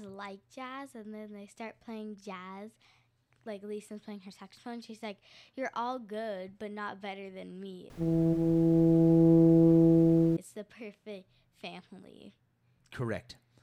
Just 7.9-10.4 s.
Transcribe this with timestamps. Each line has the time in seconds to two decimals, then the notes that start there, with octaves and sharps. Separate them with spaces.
7.98 E3
8.35 E3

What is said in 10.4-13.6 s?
It's the perfect family." Correct.